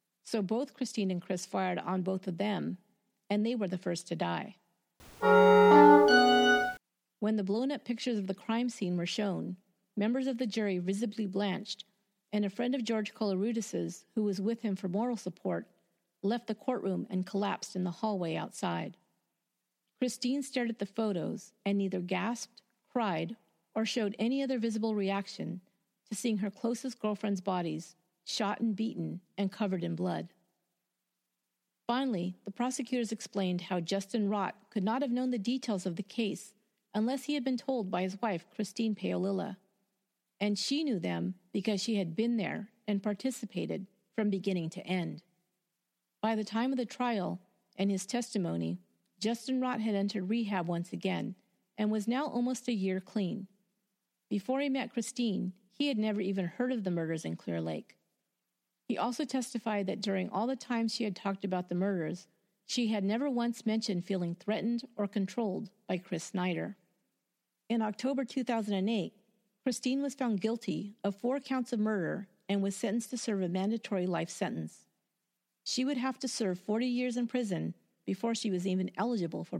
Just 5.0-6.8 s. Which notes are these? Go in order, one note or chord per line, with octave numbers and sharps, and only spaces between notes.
F#3 G#4 A#4
D4
A#2 C#3 B3 F#5 F#6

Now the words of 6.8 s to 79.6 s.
When the blown up pictures of the crime scene were shown, members of the jury visibly blanched, and a friend of George Koloroutis's, who was with him for moral support, left the courtroom and collapsed in the hallway outside. Christine stared at the photos and neither gasped, cried, or showed any other visible reaction to seeing her closest girlfriend's bodies shot and beaten and covered in blood. Finally, the prosecutors explained how Justin Rott could not have known the details of the case unless he had been told by his wife, Christine Paolilla. And she knew them because she had been there and participated from beginning to end. By the time of the trial and his testimony, Justin Rott had entered rehab once again and was now almost a year clean. Before he met Christine, he had never even heard of the murders in Clear Lake. He also testified that during all the time she had talked about the murders, she had never once mentioned feeling threatened or controlled by Chris Snyder. In October 2008, Christine was found guilty of four counts of murder and was sentenced to serve a mandatory life sentence. She would have to serve 40 years in prison before she was even eligible for